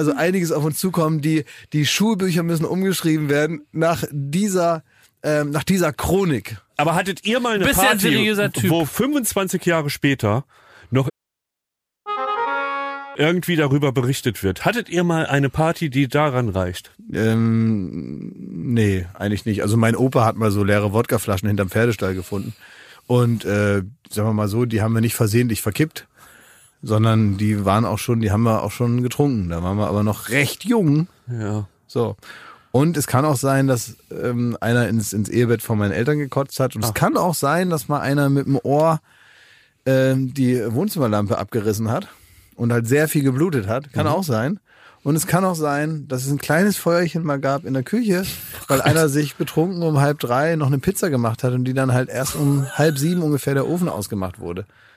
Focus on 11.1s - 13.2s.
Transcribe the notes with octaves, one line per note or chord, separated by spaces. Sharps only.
G#4
C4
G#4
A#4
C#4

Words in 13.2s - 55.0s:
irgendwie darüber berichtet wird? Hattet ihr mal eine Party, die daran reicht? Ähm, nee, eigentlich nicht. Also mein Opa hat mal so leere Wodkaflaschen hinterm Pferdestall gefunden. Und äh, sagen wir mal so, die haben wir nicht versehentlich verkippt, sondern die waren auch schon, die haben wir auch schon getrunken. Da waren wir aber noch recht jung. Ja. So. Und es kann auch sein, dass ähm, einer ins, ins Ehebett von meinen Eltern gekotzt hat. Und es kann auch sein, dass mal einer mit dem Ohr ähm, die Wohnzimmerlampe abgerissen hat und halt sehr viel geblutet hat. Kann auch sein. Und es kann auch sein, dass es ein kleines Feuerchen mal gab in der Küche, weil einer sich betrunken um halb drei noch eine Pizza gemacht hat und die dann halt erst um halb sieben ungefähr der Ofen ausgemacht wurde.